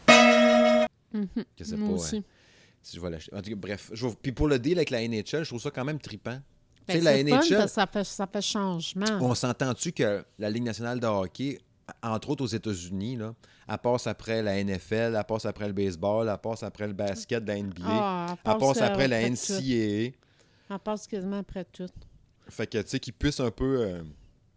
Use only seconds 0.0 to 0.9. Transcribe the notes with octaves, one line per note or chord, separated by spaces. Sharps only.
A#3 D#5 E5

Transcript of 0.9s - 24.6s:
Je sais Moi pas aussi. euh, si je vais l'acheter. En tout cas, bref. je vais- Puis pour le deal avec la NHL, je trouve ça quand même trippant. Ben, tu sais, la fun NHL, ça fait, ça fait changement. on s'entend-tu que la Ligue nationale de hockey, entre autres aux États-Unis, là, elle passe après la NFL, elle passe après le baseball, elle passe après le basket de la NBA, Ah, elle elle passe euh, après la après tout. NCAA. On passe quasiment après tout. Fait que, tu sais, qu'ils puissent un peu euh,